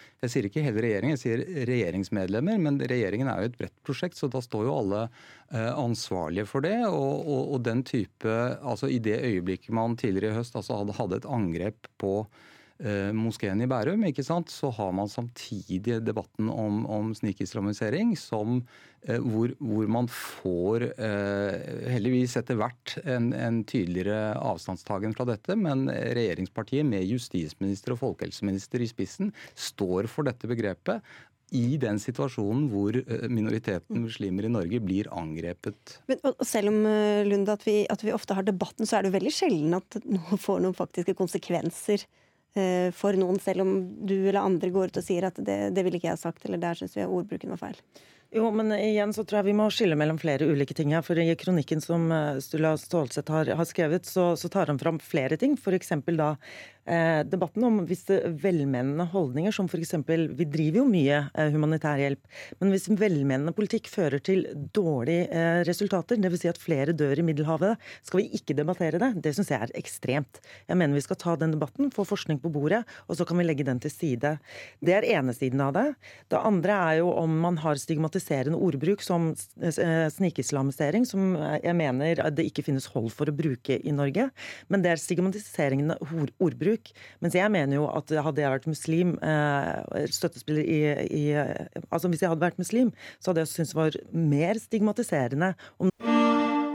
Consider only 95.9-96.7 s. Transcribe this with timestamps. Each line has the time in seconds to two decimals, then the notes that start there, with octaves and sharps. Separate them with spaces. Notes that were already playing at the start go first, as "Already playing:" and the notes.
96.02 A#3 D4